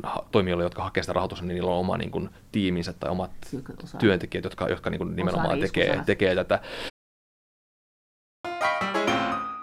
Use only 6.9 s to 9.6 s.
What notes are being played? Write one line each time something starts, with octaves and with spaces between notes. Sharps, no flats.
F4
D#5 F5 G5 B5 C#6 B6
G3 E6
G#3 E4 G#4 C#5
D1 A1 C4 F4 D7 G7
D#6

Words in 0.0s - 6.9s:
toimijoilla, jotka hakevat sitä rahoitusta, niin niillä on oma niin kuin, tiiminsä tai omat työntekijät, jotka, jotka niin kuin, nimenomaan tekee, tekee tätä.